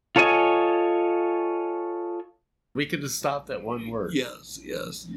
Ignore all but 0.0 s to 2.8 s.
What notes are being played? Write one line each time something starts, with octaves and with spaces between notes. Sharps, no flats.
F4 A4 C#5 D#5 G#5